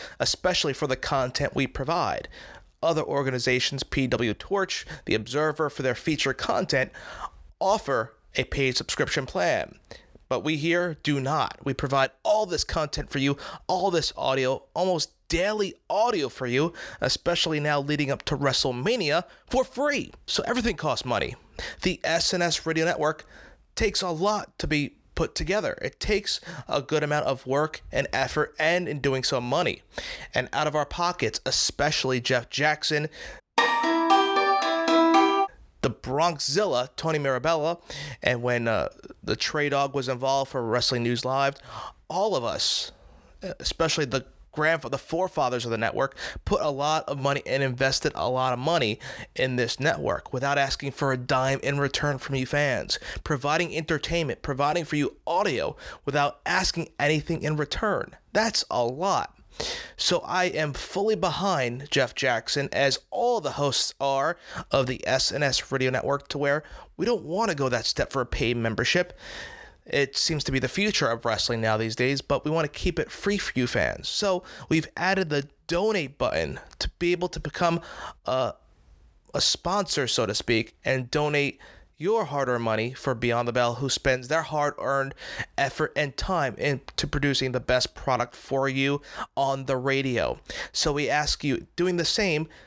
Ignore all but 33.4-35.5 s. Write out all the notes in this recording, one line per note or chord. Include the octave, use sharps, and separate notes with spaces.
D5 A#5
E4
G4
D5
E4
E4
G4